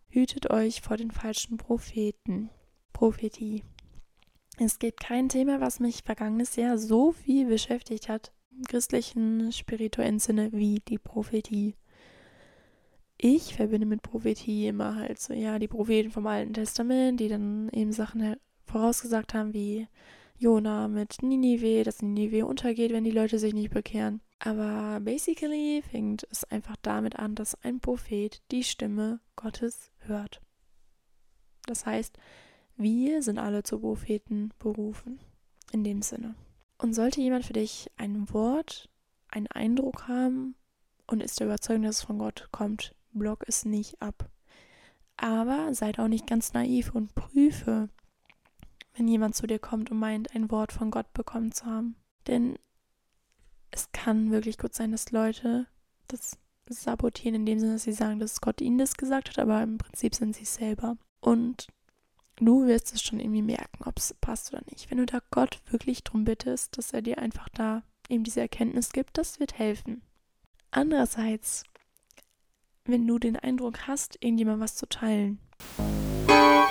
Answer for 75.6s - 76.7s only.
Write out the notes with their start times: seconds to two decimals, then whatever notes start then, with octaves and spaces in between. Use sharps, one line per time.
75.78 G#1
76.29 D4 G#4 A4 G5 B5 C#6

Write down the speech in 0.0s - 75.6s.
Hütet euch vor den falschen Propheten. Prophetie. Es gibt kein Thema, was mich vergangenes Jahr so viel beschäftigt hat christlichen spirituellen Sinne wie die Prophetie. Ich verbinde mit Prophetie immer halt so, ja, die Propheten vom Alten Testament, die dann eben Sachen vorausgesagt haben wie Jona mit Ninive, dass Ninive untergeht, wenn die Leute sich nicht bekehren. Aber basically fängt es einfach damit an, dass ein Prophet die Stimme Gottes hört. Das heißt, wir sind alle zu Propheten berufen. In dem Sinne. Und sollte jemand für dich ein Wort, einen Eindruck haben und ist der Überzeugung, dass es von Gott kommt, block es nicht ab. Aber seid auch nicht ganz naiv und prüfe, wenn jemand zu dir kommt und meint, ein Wort von Gott bekommen zu haben. Denn es kann wirklich gut sein, dass Leute das sabotieren, in dem Sinne, dass sie sagen, dass Gott ihnen das gesagt hat, aber im Prinzip sind sie es selber. Und du wirst es schon irgendwie merken, ob es passt oder nicht. Wenn du da Gott wirklich drum bittest, dass er dir einfach da eben diese Erkenntnis gibt, das wird helfen. Andererseits, wenn du den Eindruck hast, irgendjemand was zu teilen